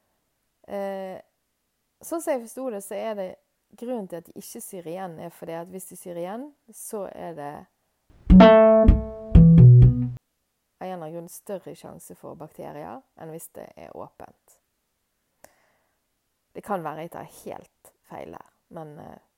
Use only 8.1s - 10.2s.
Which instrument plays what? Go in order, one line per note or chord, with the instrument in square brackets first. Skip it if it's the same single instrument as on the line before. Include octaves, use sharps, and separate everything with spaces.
[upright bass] F#3
A3
A3
E3
B2
B3